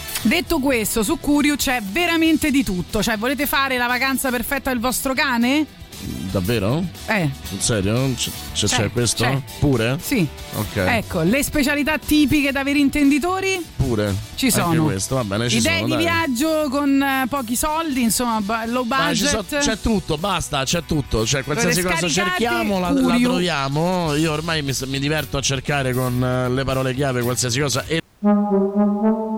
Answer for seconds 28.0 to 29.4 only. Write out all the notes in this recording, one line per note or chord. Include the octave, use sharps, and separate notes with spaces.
G#3
G3
G#3
A3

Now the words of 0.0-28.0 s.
Detto questo, su Curio c'è veramente di tutto, cioè volete fare la vacanza perfetta del vostro cane? Davvero? Eh. In serio? C- c'è, C'è, c'è questo? c'è. Pure? Sì. Ok. Ecco, le specialità tipiche da veri intenditori? Pure. Ci Anche sono. questo, va bene, ci Idee sono, di dai. viaggio con eh, pochi soldi, insomma, ba- low budget. so- c'è tutto, basta, c'è tutto. Cioè, qualsiasi cosa cerchiamo la, la troviamo. Io ormai mi, mi diverto a cercare con eh, le parole chiave qualsiasi cosa e